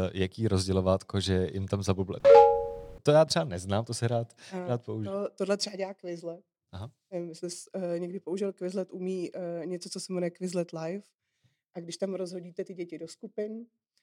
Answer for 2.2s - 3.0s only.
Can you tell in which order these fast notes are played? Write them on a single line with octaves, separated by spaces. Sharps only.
C#5 A#4 G#5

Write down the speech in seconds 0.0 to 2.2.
jaký rozdělovátko, že jim tam zabublá?